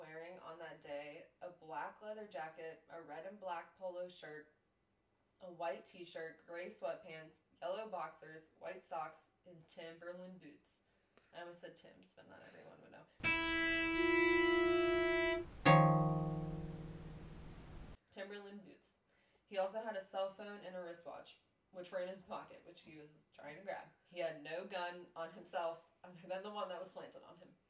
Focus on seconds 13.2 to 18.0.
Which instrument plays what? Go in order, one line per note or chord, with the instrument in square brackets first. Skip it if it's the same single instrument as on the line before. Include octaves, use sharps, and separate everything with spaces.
[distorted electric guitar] E4
[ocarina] F4
[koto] D#3 F3 C#5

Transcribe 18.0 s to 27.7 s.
Timberland boots. He also had a cell phone and a wristwatch, which were in his pocket, which he was trying to grab. He had no gun on himself other than the one that was planted on him.